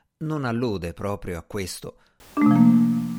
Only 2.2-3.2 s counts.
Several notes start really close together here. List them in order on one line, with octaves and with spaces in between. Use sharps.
D4 A3 C3 F3 A#3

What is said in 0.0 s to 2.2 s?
non allude proprio a questo,